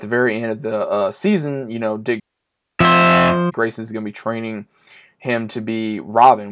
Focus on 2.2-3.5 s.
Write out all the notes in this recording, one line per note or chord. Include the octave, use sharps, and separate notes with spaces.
F2 F3 C5 E5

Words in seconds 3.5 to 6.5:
Grayson is going to be training him to be Robin,